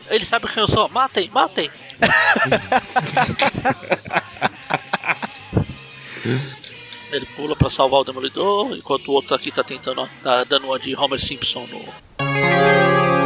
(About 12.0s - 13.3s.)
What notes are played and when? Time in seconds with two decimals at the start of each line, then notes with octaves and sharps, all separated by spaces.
12.19 C#3 C#5
12.35 G#4
12.43 F3
12.51 G4
12.66 G#4